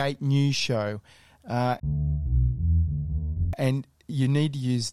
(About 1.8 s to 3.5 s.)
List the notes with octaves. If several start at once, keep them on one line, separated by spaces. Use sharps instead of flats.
D2
B1
E2
D2
D#2
F1